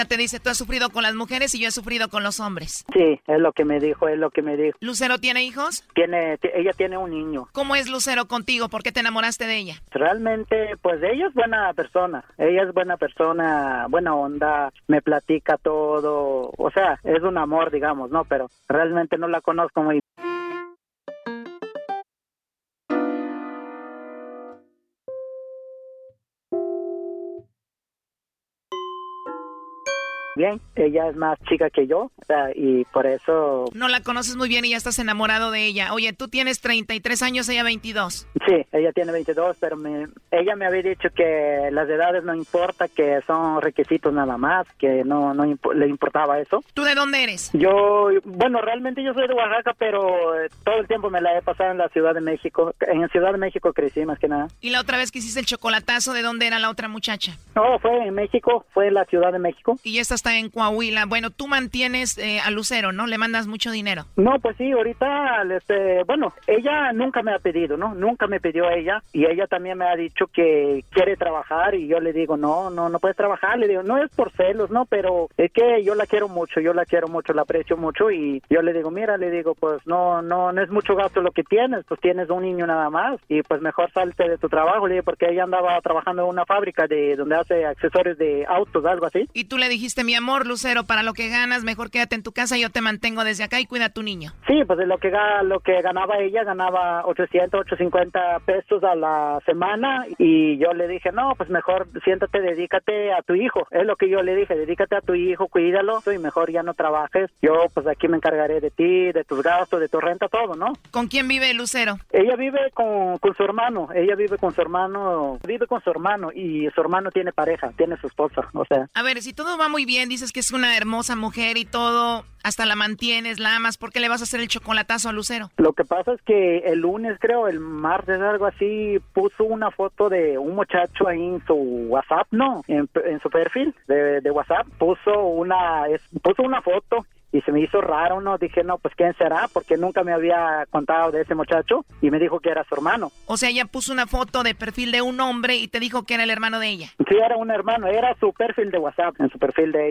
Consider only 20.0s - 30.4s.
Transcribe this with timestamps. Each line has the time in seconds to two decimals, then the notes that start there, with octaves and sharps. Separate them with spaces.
20.20 F4
21.08 D5
21.26 A#3
21.46 F4
21.62 A4
21.75 D5
21.89 G4
22.90 B3 D4 D#4 F4
25.08 C5
26.52 F4 G4 E5
28.72 F#4 C6
29.26 D#4 E4 B4
29.86 C#5 C#6 G6 D7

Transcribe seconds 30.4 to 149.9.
bien, ella es más chica que yo, o sea, y por eso, No la conoces muy bien y ya estás enamorado de ella. Oye, tú tienes 33 años, ella 22. sí, ella tiene 22, pero me, ella me había dicho que las edades no importa, que son requisitos nada más, que no, no le importaba eso. ¿Tú de dónde eres? Yo, bueno, realmente yo soy de Oaxaca, pero eh, todo el tiempo me la he pasado en la Ciudad de México. En Ciudad de México crecí más que nada. Y la otra vez que hiciste el chocolatazo, ¿de dónde era la otra muchacha? No, fue en México, fue en la Ciudad de México. Y esta está en Coahuila. Bueno, tú mantienes eh, a Lucero, ¿no? Le mandas mucho dinero. No, pues sí, ahorita, este, bueno, ella nunca me ha pedido, ¿no? Nunca me pidió ella y ella también me ha dicho que quiere trabajar y yo le digo, no, no, no puedes trabajar. Le digo, no es por celos, ¿no? Pero es que yo la quiero mucho, yo la quiero mucho, la aprecio mucho y yo le digo, mira, le digo, pues no, no, no es mucho gasto lo que tienes, pues tienes un niño nada más y pues mejor salte de tu trabajo, le dije, porque ella andaba trabajando en una fábrica de donde hace accesorios de autos, algo así. Y tú le dijiste, mi amor, Lucero, para lo que ganas, mejor quédate en tu casa, yo te mantengo desde acá y cuida a tu niño. Sí, pues de lo que, lo que ganaba ella, ganaba 800, 850 pesos a la semana y yo le dije, no, pues mejor siéntate, dedícate a tu hijo. Es lo que yo le dije, dedícate a tu hijo, cuídalo y mejor ya no trabajes. Yo pues aquí me encargaré de ti, de tus gastos, de tu renta, todo, ¿no? ¿Con quién vive Lucero? Ella vive con, con su hermano, ella vive con su hermano, vive con su hermano y su hermano tiene pareja, tiene su esposa, o sea. A ver, si todo va muy bien, dices que es una hermosa mujer y todo, hasta la mantienes, la amas, ¿por qué le vas a hacer el chocolatazo a Lucero? Lo que pasa es que el lunes, creo, el martes, algo así, puso una foto de un muchacho ahí en su WhatsApp, no, en, en su perfil de, de WhatsApp, puso una, es- puso una foto y se me hizo raro, ¿no? Dije, no, pues ¿quién será? Porque nunca me había contado de ese muchacho y me dijo que era su hermano. O sea, ella puso una foto de perfil de un hombre y te dijo que era el hermano de ella. Sí, era un hermano, era su perfil de WhatsApp. En su perfil de